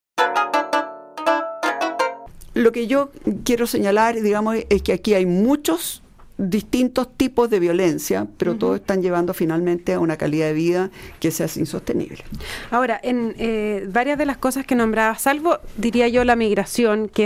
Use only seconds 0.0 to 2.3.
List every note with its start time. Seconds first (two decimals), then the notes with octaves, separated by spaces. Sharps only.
0.18 D3 F#3 A#3 A4 B4
0.36 G#4 A#4
0.54 D4 E4
0.73 D4 E4
1.17 D#4
1.26 D4 E4
1.63 C#3 F3 A#3 D#4 F4
1.81 E4 F#4
1.99 A#4 C5